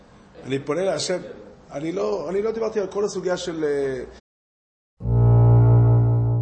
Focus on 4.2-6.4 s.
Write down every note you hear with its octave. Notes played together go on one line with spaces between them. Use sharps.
A#1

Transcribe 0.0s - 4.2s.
אני פונה להשם, אני לא, אני לא דיברתי על כל הסוגיה של, אה,